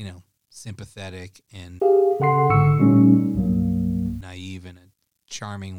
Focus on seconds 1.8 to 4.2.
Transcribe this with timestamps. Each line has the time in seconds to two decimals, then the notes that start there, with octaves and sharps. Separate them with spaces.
1.82 G4 G#4 F5
2.20 C#3 A4 F#5 C6 C7
2.49 G#1 G#2 D3 C#6 E6 C#7
2.79 A#2 G3 A3 C#4 D#4
3.34 C2 G2 F#3 A#3